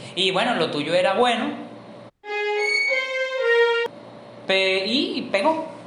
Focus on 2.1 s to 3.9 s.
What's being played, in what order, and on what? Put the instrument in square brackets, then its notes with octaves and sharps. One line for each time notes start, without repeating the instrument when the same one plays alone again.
[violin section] G#4
C#7
C5
A#4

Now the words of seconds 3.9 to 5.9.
pe- y pegó.